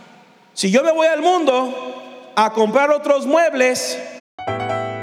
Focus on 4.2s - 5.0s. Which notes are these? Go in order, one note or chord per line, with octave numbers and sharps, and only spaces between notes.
F#5
A2 G3 B3 E4 E5 G5
F#5
E5 G5